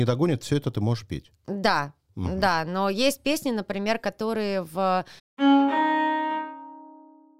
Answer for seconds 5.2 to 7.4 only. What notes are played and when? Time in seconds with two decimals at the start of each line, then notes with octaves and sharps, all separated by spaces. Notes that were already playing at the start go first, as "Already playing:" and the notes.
5.39 C#4
5.69 D#4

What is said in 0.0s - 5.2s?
догонит, все это ты можешь петь. Да, Мгм. да, но есть песни, например, которые в